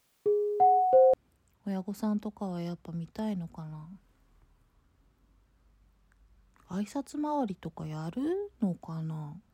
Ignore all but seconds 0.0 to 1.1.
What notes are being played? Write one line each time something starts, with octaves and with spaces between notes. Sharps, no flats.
G#4
F#5
C5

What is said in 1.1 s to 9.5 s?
親御さんとかはやっぱ見たいのかな？挨拶回りとかやるのかな？